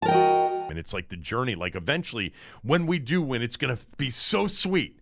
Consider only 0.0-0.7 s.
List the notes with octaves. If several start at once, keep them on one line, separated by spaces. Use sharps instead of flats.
F#4 A#4 D#5 G5 A5